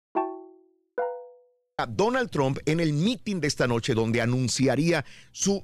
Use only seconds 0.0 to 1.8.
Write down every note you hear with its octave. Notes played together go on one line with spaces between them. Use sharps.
E4 F#4 E5 G5 A5 C#6
B4 F5 G5 A#5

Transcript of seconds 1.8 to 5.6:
a Donald Trump en el meeting de esta noche donde anunciaría su